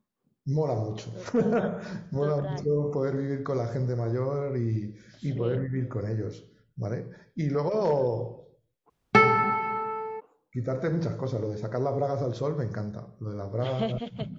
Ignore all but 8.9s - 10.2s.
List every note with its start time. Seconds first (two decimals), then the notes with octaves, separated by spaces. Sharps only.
9.15 A4